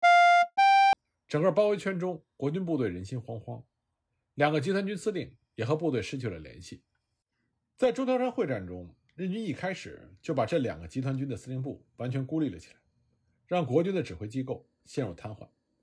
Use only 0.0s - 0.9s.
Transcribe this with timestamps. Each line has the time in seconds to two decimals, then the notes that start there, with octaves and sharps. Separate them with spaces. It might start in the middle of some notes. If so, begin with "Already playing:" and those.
0.03 F5
0.58 G5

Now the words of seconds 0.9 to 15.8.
整个包围圈中，国军部队人心惶惶。两个集团军司令也和部队失去了联系。在中条山会战中，日军一开始就把这两个集团军的司令部完全孤立了起来，让国军的指挥机构陷入瘫痪，